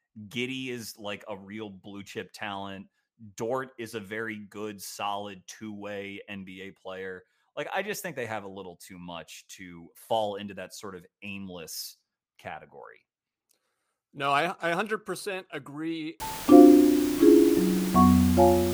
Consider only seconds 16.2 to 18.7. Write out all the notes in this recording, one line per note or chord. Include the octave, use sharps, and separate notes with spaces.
A5
C4 D4 F4 F#4 C5 F5
C#4 D4 E4 F4 G#4
F#3
F2 F#3 B3 E5 F#5 C#6
F4 C#5 F5 G#5 A5